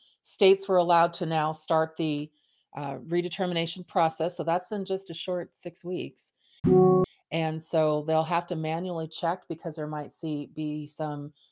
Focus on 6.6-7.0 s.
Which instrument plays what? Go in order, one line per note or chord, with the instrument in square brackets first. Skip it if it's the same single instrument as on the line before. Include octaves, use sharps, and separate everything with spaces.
[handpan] D#3 F#3 C4 F#4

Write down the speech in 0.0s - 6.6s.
states were allowed to now start the uh, redetermination process. So that's in just a short six weeks.